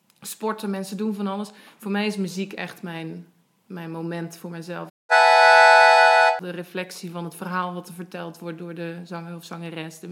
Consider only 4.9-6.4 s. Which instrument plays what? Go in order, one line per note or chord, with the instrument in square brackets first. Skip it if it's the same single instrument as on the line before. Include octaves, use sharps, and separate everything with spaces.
[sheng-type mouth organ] B4 E5 F#5 G#5 A5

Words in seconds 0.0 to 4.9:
sporten, mensen doen van alles. Voor mij is muziek echt mijn, mijn moment voor mezelf.